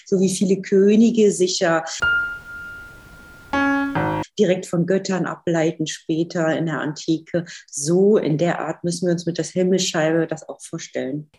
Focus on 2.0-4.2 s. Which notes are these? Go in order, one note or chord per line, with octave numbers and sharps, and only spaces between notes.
F6
C#4
G#1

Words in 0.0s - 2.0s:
So wie viele Könige sich ja